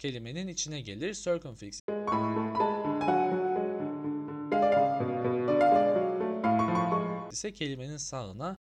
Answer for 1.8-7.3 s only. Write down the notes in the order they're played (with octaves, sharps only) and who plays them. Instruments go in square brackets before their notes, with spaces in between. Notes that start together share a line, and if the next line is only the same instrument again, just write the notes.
[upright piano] G#3
C#6
A2 B5
A3
B5
G#3 A5
D3
G#5
F#3 F#5
F#3
G#3
D3
D3
D3
G#3 F5
D5
C#3 F5
B2
B2
D3 D5
F5
G#3 D5
F#3
A3
A2 F5
C#6
F3
C#6
G#3 C#6